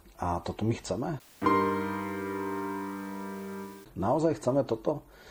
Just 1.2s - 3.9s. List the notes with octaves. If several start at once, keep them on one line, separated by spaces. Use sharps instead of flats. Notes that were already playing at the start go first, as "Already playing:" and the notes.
G2 D#4 A#4 C6